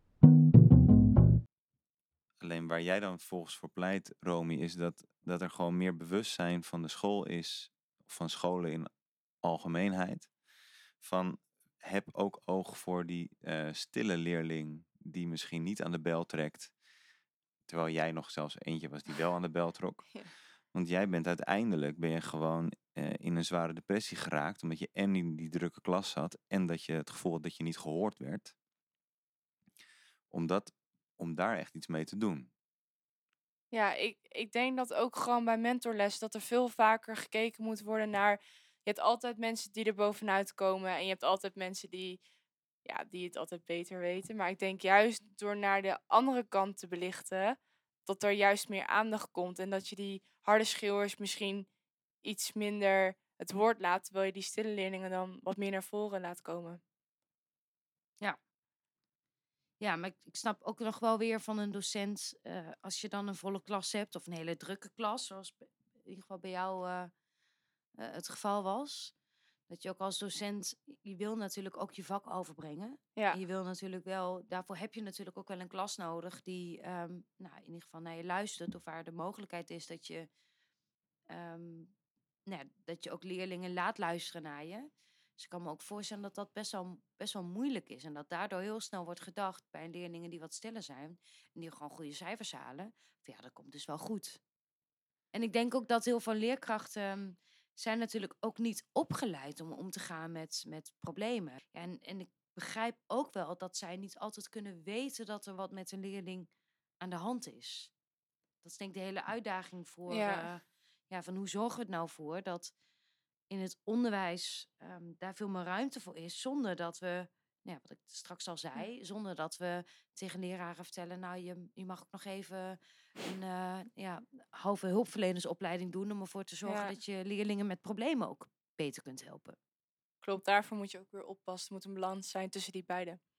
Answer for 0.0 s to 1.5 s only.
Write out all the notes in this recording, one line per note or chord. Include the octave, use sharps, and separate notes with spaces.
D#3 B3
A#2 C#3 E3
D#2 C3 F3 B3
A#1 G#2 G#3 B3
E1 C2 A#2 E3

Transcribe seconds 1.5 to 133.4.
Alleen waar jij dan volgens voor pleit, Romy, is dat, dat er gewoon meer bewustzijn van de school is, of van scholen in algemeenheid. Van heb ook oog voor die eh, stille leerling die misschien niet aan de bel trekt. Terwijl jij nog zelfs eentje was die wel aan de bel trok. Ja. Want jij bent uiteindelijk ben je gewoon eh, in een zware depressie geraakt. Omdat je en in die drukke klas zat. En dat je het gevoel had dat je niet gehoord werd. Omdat, om daar echt iets mee te doen. Ja, ik, ik denk dat ook gewoon bij mentorles dat er veel vaker gekeken moet worden naar. Je hebt altijd mensen die er bovenuit komen en je hebt altijd mensen die, ja, die het altijd beter weten. Maar ik denk juist door naar de andere kant te belichten, dat er juist meer aandacht komt en dat je die harde schreeuwers misschien iets minder het woord laat, terwijl je die stille leerlingen dan wat meer naar voren laat komen. Ja, maar ik, snap ook nog wel weer van een docent, eh, als je dan een volle klas hebt of een hele drukke klas, zoals in ieder geval bij jou eh, eh, het geval was, dat je ook als docent, je wil natuurlijk ook je vak overbrengen. Ja, En je wil natuurlijk wel, daarvoor heb je natuurlijk ook wel een klas nodig die, ehm, nou, in ieder geval naar je luistert. Of waar de mogelijkheid is dat je, ehm, nou, dat je ook leerlingen laat luisteren naar je. Dus ik kan me ook voorstellen dat dat best wel, best wel moeilijk is. En dat daardoor heel snel wordt gedacht bij leerlingen die wat stiller zijn. En die gewoon goede cijfers halen. Van ja, dat komt dus wel goed. En ik denk ook dat heel veel leerkrachten ehm, zijn natuurlijk ook niet opgeleid om om te gaan met, met problemen. Ja, en, en ik begrijp ook wel dat zij niet altijd kunnen weten dat er wat met een leerling aan de hand is. Dat is denk ik de hele uitdaging voor, Ja. eh, ja, van hoe zorgen we het nou voor dat in het onderwijs ehm, daar veel meer ruimte voor is, zonder dat we, nou ja, wat ik straks al zei, zonder dat we tegen leraren vertellen, nou, je, je mag ook nog even een eh, ja, halve hulpverlenersopleiding doen om ervoor te zorgen Ja. dat je leerlingen met problemen ook beter kunt helpen. klopt. Daarvoor moet je ook weer oppassen. Er moet een balans zijn tussen die beide.